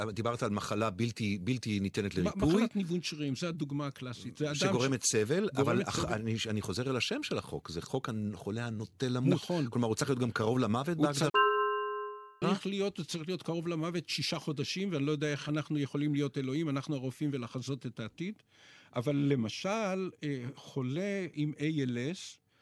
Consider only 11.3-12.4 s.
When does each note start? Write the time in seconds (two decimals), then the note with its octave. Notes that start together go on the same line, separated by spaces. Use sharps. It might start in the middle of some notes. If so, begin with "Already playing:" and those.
11.34 G#4 C6 E6 G6 F7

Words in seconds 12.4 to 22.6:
צריך להיות, הוא צריך להיות קרוב למוות שישה חודשים, ואני לא יודע איך אנחנו יכולים להיות אלוהים, אנחנו הרופאים ולחזות את העתיד. אבל למשל, אה, חולה עם ALS,